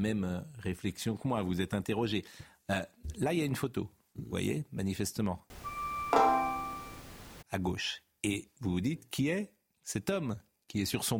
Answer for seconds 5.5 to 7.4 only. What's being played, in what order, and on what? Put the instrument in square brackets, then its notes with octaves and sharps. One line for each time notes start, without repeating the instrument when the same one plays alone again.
[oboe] D6
[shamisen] E3 C4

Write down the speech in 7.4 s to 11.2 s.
à gauche. Et vous vous dites, qui est cet homme qui est sur son